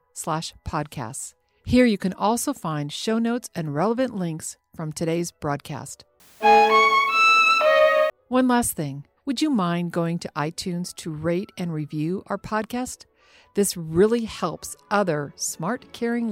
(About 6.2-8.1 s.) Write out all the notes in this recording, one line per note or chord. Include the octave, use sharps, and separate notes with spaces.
A3 G#5
C#6
E6
C#5 D#5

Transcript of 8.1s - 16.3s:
One last thing. Would you mind going to iTunes to rate and review our podcast? This really helps other smart, caring